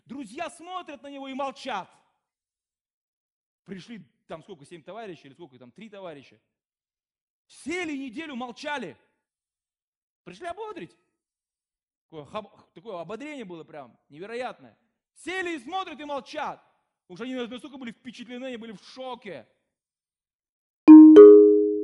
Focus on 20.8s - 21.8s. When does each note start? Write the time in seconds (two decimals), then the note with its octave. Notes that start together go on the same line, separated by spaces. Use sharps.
20.88 D#4
21.16 G#4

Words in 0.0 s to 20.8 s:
Друзья смотрят на него и молчат. Пришли там сколько, семь товарищей или сколько там, три товарища. Сели неделю, молчали. Пришли ободрить. Такое, ободрение было прям невероятное. Сели и смотрят и молчат. Уж они настолько были впечатлены, они были в шоке.